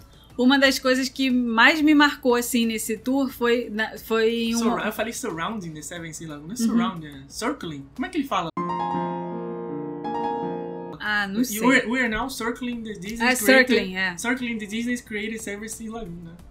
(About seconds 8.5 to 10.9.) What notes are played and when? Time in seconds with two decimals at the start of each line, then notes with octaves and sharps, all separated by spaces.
8.57 F3 C6
8.69 A#5
8.80 G#5
8.91 F3 A#5
9.32 A#3
9.69 D3
10.04 A#3 G#5
10.14 A#5
10.24 G#5
10.42 F3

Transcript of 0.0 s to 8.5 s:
Uma das coisas que mais me marcou, assim, nesse tour foi, na- foi Surra- uma... eu falei surrounding the Seven Sea Lagoon, não é surrounding, é circling. Como é que ele fala?